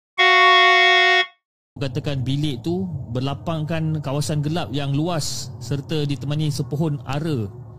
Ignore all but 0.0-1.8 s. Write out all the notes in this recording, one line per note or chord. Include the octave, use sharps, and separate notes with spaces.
F#4 F5 F#5 C#6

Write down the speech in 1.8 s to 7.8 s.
katakan bilik tu Berlapangkan kawasan gelap yang luas Serta ditemani sepohon ara